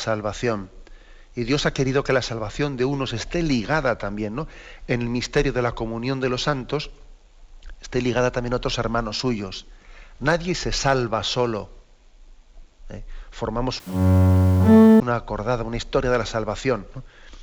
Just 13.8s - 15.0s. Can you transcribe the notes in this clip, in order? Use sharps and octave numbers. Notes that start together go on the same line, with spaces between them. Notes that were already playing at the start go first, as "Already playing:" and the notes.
F#2
A3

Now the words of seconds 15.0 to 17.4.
una acordada, una historia de la salvación.